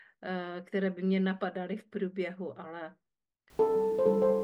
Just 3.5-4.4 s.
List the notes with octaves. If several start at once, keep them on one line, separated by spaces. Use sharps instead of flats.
C4 A4
G3
E4
C5
G3 A4
E4 C5